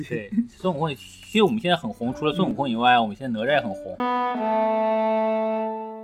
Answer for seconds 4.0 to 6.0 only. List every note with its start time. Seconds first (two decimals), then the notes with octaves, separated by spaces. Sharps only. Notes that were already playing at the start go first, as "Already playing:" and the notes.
Already playing: B3
4.38 A3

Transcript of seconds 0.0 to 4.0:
对，孙悟空，其实我们现在很红，除了孙悟空以外，我们现在哪吒也很红。